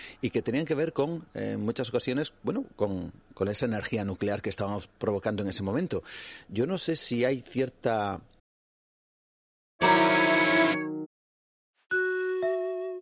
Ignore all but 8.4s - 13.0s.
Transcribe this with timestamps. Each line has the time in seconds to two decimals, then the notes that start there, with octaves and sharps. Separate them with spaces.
9.82 D#3 F3 F#3 C#4 E4 C#5 D5
11.91 F#4 F#6
12.43 E5